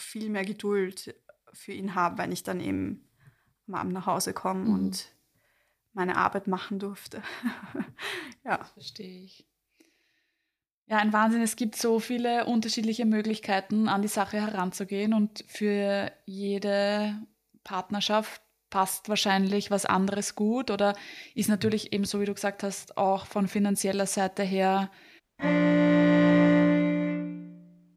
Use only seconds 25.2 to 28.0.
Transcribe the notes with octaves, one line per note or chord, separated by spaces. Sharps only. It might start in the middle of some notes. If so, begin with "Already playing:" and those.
F3 D4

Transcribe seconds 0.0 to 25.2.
viel mehr Geduld für ihn habe, wenn ich dann eben am Abend nach Hause kommen mhm. und meine Arbeit machen durfte. ja. Das verstehe ich. Ja, ein Wahnsinn. Es gibt so viele unterschiedliche Möglichkeiten, an die Sache heranzugehen und für jede Partnerschaft passt wahrscheinlich was anderes gut oder ist natürlich eben so, wie du gesagt hast, auch von finanzieller Seite her